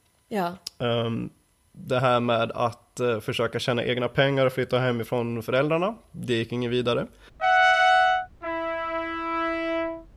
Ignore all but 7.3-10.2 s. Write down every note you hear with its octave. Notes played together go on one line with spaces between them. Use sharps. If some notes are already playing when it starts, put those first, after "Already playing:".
E5 F#5
E4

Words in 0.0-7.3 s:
Ja, Ehm, det här med att eh, försöka tjäna egna pengar och flytta hemifrån föräldrarna, det gick inget vidare.